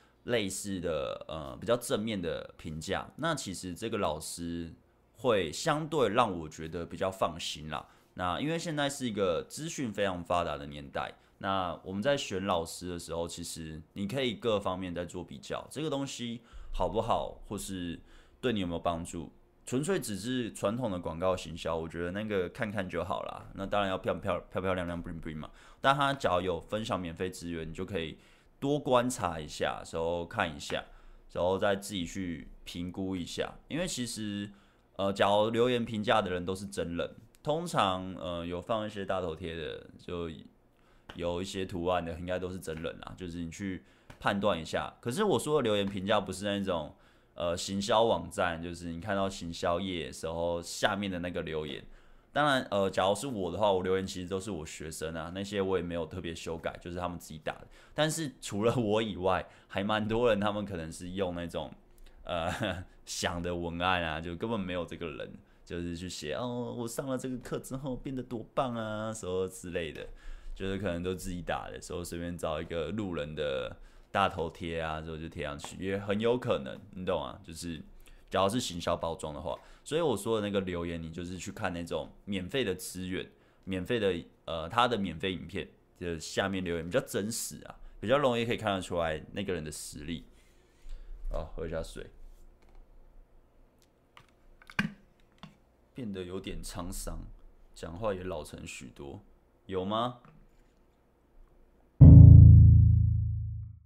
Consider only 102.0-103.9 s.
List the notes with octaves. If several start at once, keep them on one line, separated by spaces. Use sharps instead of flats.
A1 E2 C#3